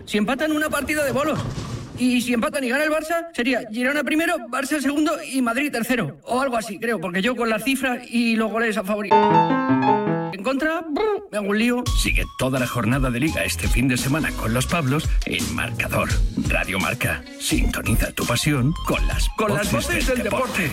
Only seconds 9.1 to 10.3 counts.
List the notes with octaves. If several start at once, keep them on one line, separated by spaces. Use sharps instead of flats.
G#3 A5
A#5
E3 A5
C4
C3
G#5
G#3 A5
E3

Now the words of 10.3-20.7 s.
en contra, ¡buh! me hago un lío. Sigue toda la jornada de liga este fin de semana con los Pablos en Marcador. Radio Marca. Sintoniza tu pasión con las Con las voces del deporte.